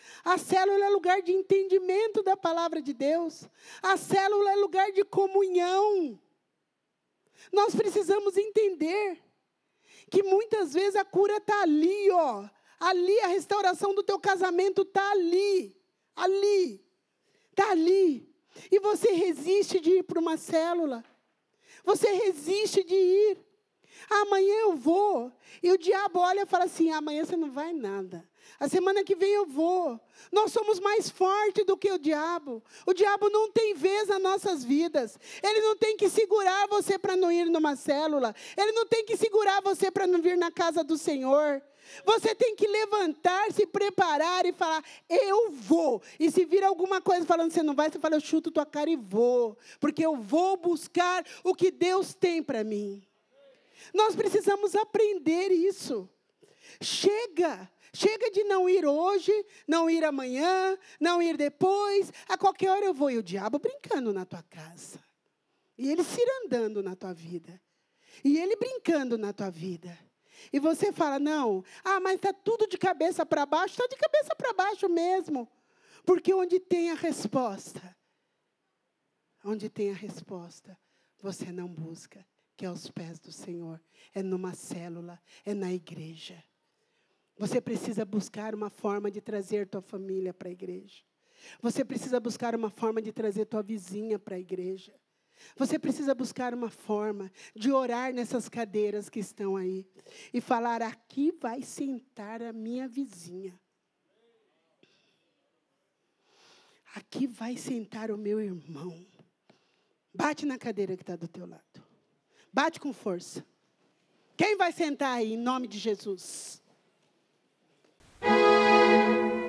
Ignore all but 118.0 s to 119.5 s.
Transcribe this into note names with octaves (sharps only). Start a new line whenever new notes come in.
A3 F4 G#4 B4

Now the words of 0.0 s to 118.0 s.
A célula é lugar de entendimento da palavra de Deus. A célula é lugar de comunhão. Nós precisamos entender que muitas vezes a cura está ali, ó. Ali, a restauração do teu casamento está ali. Ali. Está ali. E você resiste de ir para uma célula. Você resiste de ir. Amanhã eu vou. E o diabo olha e fala assim: amanhã você não vai nada. A semana que vem eu vou. Nós somos mais fortes do que o diabo. O diabo não tem vez nas nossas vidas. Ele não tem que segurar você para não ir numa célula. Ele não tem que segurar você para não vir na casa do Senhor. Você tem que levantar, se preparar e falar: Eu vou. E se vir alguma coisa falando você não vai, você fala: Eu chuto tua cara e vou. Porque eu vou buscar o que Deus tem para mim. Nós precisamos aprender isso. Chega. Chega de não ir hoje, não ir amanhã, não ir depois. A qualquer hora eu vou. E o diabo brincando na tua casa. E ele cirandando na tua vida. E ele brincando na tua vida. E você fala, não, ah, mas está tudo de cabeça para baixo, está de cabeça para baixo mesmo. Porque onde tem a resposta, onde tem a resposta, você não busca, que é aos pés do Senhor, é numa célula, é na igreja. Você precisa buscar uma forma de trazer tua família para a igreja. Você precisa buscar uma forma de trazer tua vizinha para a igreja. Você precisa buscar uma forma de orar nessas cadeiras que estão aí e falar: aqui vai sentar a minha vizinha. Aqui vai sentar o meu irmão. Bate na cadeira que está do teu lado. Bate com força. Quem vai sentar aí em nome de Jesus?